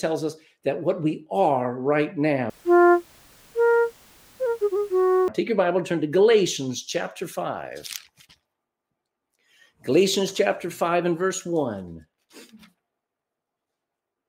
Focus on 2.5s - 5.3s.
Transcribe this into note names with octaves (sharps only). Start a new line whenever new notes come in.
F4
A#4
C5
A#4
G#4
F#4
G#4
F#4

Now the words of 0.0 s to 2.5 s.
tells us that what we are right now.